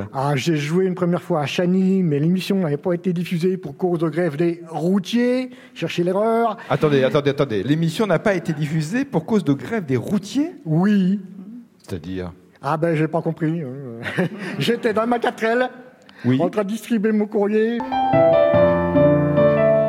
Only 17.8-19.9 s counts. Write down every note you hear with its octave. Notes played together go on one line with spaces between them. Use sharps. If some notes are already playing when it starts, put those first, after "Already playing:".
Already playing: C4 A5
G5
E3 E5
D5
F2 D5
D3 D5
A3 D5
E5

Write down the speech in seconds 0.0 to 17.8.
Ah, j'ai joué une première fois à Chani, mais l'émission n'avait pas été diffusée pour cause de grève des routiers. Cherchez l'erreur. Attendez, attendez, attendez. L'émission n'a pas été diffusée pour cause de grève des routiers? Oui. C'est-à-dire? Ah ben, j'ai pas compris. J'étais dans ma quatrelle en train de distribuer mon courrier.